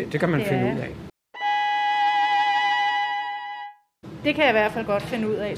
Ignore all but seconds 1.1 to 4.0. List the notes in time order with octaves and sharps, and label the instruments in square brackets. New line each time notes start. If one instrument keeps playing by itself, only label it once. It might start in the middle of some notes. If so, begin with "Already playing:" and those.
[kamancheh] G#5 B5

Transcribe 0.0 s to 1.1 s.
Det, det kan man ja, finde ud af.